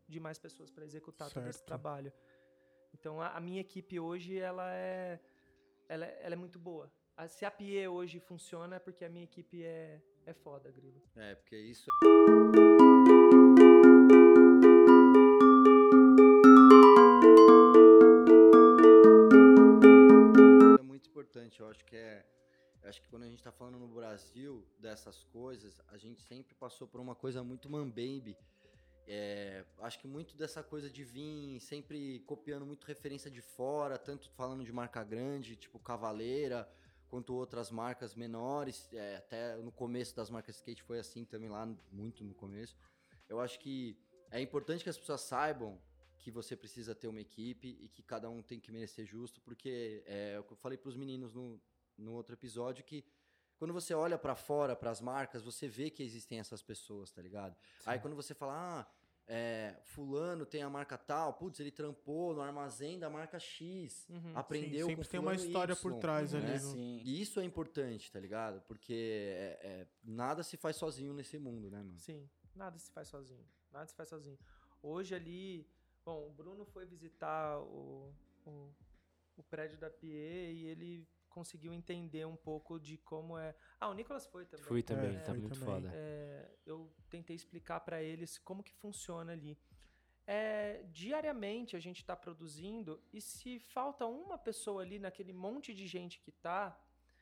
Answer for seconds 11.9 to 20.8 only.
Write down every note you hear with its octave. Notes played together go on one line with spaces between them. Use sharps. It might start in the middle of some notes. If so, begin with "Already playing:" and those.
Already playing: D6
E4 G#4
A3
E4 G#4
C4 B5
F4 G#4
C4
F4 G#4
C4
F4 G#4
C4
F4 G#4
C4 B5
G#4
C4 D6
G#4
C4
G#4
C4 E6
D6
G#4 C6
B5
B3 C6
E4 A4
C6
B3 D6
E4 A4
B3
E4 A4
B3 D6
E4 A4
A3
C4 G#4
A3
C4 G#4
A3
C4 G#4
A3 E6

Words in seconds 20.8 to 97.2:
é muito importante. Eu acho que é. Acho que quando a gente tá falando no Brasil dessas coisas, a gente sempre passou por uma coisa muito mambembe. É, acho que muito dessa coisa de vir sempre copiando muito referência de fora, tanto falando de marca grande, tipo Cavaleira, quanto outras marcas menores. é, até no começo das marcas skate foi assim também lá, muito no começo. Eu acho que é importante que as pessoas saibam que você precisa ter uma equipe e que cada um tem que merecer justo, porque é que eu falei para os meninos no, no outro episódio que quando você olha para fora, para as marcas, você vê que existem essas pessoas, tá ligado? Aí quando você fala, ah, é, fulano tem a marca tal, putz, ele trampou no armazém da marca X, Uhum. aprendeu Sim, sempre com tem uma história Y, por trás né? ali. no- Sim. E isso é importante, tá ligado? Porque é- é, nada se faz sozinho nesse mundo, né, mano? Sim, nada se faz sozinho. Nada se faz sozinho. Hoje ali, bom, o Bruno foi visitar o, o, o prédio da PIE e ele conseguiu entender um pouco de como é. Ah, o Nicolas foi também. Fui também, É, tá fui muito também. foda. É, eu tentei explicar para eles como que funciona ali. É, diariamente a gente está produzindo e se falta uma pessoa ali naquele monte de gente que tá,